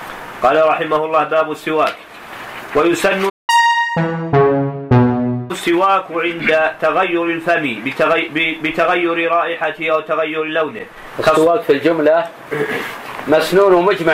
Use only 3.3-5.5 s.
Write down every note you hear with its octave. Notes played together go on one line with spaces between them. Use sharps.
A#5
E3
C#3
B2